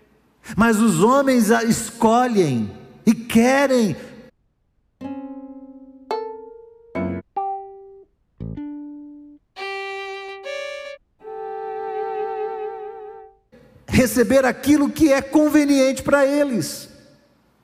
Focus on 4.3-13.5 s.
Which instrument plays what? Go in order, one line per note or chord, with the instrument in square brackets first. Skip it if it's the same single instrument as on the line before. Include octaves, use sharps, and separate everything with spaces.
[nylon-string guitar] C4 C#4
[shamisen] A4 [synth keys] A#4
[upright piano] C#2 E5 C#7 [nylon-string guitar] F#2 E4 [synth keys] A#3 C4
[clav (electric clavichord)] G4
[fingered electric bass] A1
D4
[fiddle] G4
C#5 D5
[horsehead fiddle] G4 A4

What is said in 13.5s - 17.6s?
receber aquilo que é conveniente para eles.